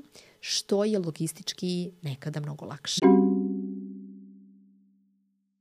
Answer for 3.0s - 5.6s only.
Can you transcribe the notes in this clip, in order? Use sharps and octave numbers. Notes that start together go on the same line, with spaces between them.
G3 C4 C#4 F#4 G4